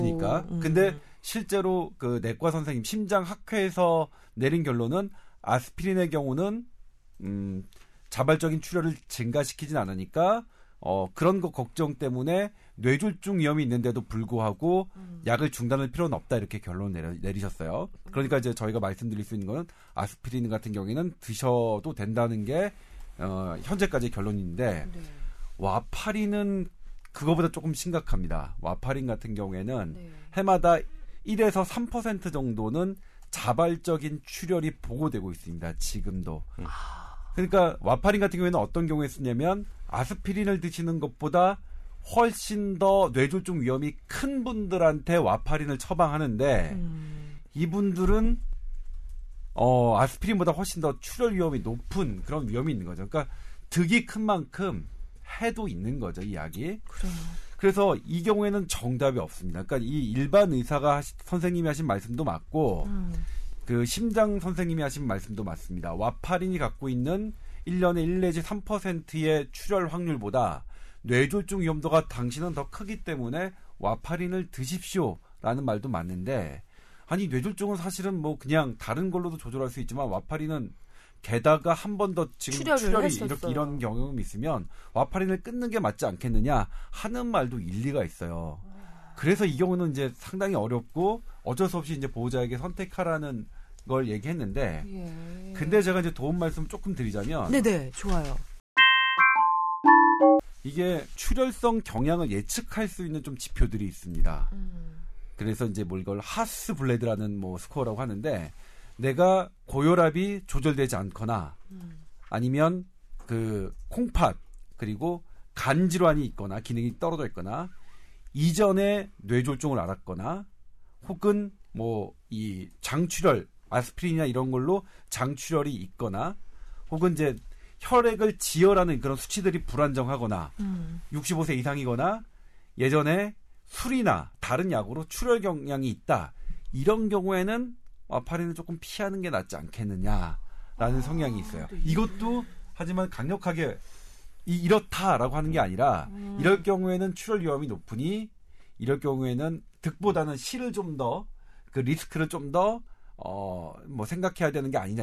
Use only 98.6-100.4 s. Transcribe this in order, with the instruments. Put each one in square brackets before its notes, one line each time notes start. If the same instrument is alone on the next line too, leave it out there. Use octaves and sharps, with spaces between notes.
[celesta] C6 G6 A#6 C7 E7 G7
C6 C#6 E6 G6 C7 D7
A5 C6
D4 E4 A5 B5 C#6 A6
D#4 C#5 G5 C#6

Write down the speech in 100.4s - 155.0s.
이게 출혈성 경향을 예측할 수 있는 좀 지표들이 있습니다. 음. 그래서 이제 뭐 이걸 하스 블레드라는 뭐 스코어라고 하는데 내가 고혈압이 조절되지 않거나 음. 아니면 그 콩팥 그리고 간 질환이 있거나 기능이 떨어져 있거나 이전에 뇌졸중을 앓았거나 혹은 뭐 이 장출혈 아스피린이나 이런 걸로 장출혈이 있거나 혹은 이제 혈액을 지혈하는 그런 수치들이 불안정하거나 음. 65세 이상이거나 예전에 술이나 다른 약으로 출혈 경향이 있다. 이런 경우에는 와파린을 조금 피하는 게 낫지 않겠느냐라는 성향이 있어요. 이것도 하지만 강력하게 이, 이렇다라고 하는 게 아니라 이럴 경우에는 출혈 위험이 높으니 이럴 경우에는 득보다는 실을 좀 더 그 리스크를 좀 더 어, 뭐 생각해야 되는 게 아니냐.